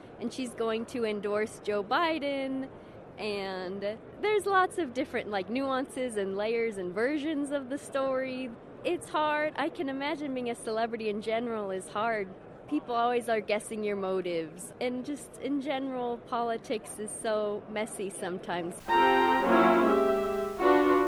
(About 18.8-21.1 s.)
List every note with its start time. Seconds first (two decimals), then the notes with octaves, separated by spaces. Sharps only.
18.90 C4 F4 G4 A4 G5 A#5
19.43 F#3 A#3 C4 C#4 E4 F4
19.85 G#3 G4 E5
20.62 D4 F4 F#4 B4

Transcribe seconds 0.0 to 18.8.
and she's going to endorse Joe Biden and there's lots of different like nuances and layers and versions of the story. It's hard. I can imagine being a celebrity in general is hard. People always are guessing your motives and just in general politics is so messy sometimes